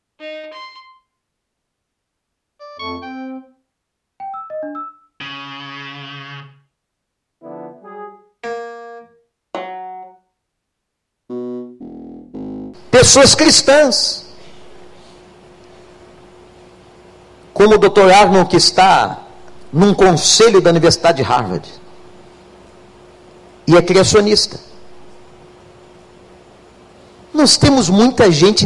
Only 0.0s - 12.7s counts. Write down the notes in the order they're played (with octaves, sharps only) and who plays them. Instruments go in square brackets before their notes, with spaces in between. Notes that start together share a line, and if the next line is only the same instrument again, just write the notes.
[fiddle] D#4
C6
[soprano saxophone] D5
[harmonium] F2 A3 [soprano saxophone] C#6
[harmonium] C4 [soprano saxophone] G5
[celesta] G5
E6
D#5
D4
E6
[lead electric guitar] C#3
[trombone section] D3 F3 B3 D4 E4
F#3 G3 G#4
[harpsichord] A#3
[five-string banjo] F#3
[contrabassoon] B2
E1
G#1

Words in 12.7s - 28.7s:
pessoas cristãs. Como o Dr. Arnold, que está num conselho da Universidade de Harvard e é criacionista. Nós temos muita gente